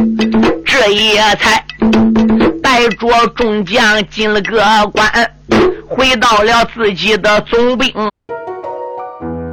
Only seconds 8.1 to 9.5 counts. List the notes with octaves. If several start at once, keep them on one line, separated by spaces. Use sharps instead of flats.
A#4 E5 A#5
F#4
B4 C#5 D#5 A#5
F#5 D6
E2 B3 E4